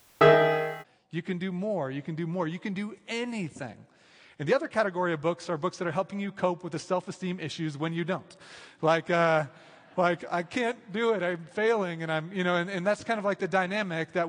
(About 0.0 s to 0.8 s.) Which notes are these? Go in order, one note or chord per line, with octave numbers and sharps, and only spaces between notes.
D#3 G#4 E5